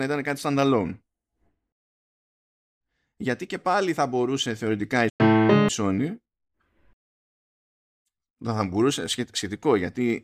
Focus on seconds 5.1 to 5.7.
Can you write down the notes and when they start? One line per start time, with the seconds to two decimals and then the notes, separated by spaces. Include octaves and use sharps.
5.20 A2 A3
5.49 D3 G#3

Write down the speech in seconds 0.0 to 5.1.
ήταν κάτι standalone. Γιατί και πάλι θα μπορούσε θεωρητικά η